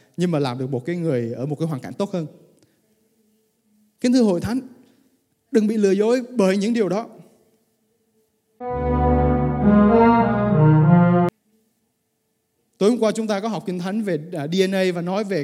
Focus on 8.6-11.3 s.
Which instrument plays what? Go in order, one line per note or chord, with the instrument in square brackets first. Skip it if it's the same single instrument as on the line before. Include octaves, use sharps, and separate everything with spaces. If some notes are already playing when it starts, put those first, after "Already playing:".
Already playing: [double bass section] B3
D2
G#3
B1 B2 A#3
G#3
D#3
F3